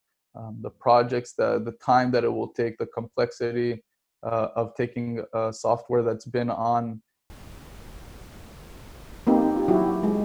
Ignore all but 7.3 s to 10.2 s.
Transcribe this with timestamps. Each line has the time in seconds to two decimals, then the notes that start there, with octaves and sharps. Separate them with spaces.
9.27 A#3 C4 D#4 G4 B4
9.56 F4 G4
9.68 F#3 E4 F#4 G4
10.03 G#3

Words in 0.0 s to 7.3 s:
um, the projects, the the time that it will take, the complexity uh, of taking a software that's been on